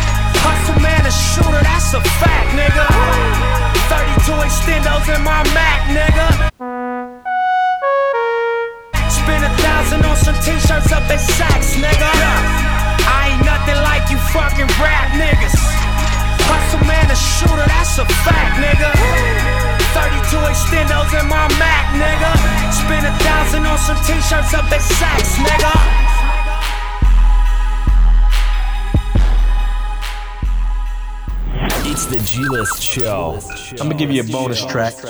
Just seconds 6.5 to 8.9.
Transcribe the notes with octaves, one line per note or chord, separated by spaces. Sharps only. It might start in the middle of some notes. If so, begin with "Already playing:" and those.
B3
F#5
C#5
A#4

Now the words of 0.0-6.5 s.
Hustle man, a shooter, that's a fact, nigga. 32 extendos in my Mac, nigga.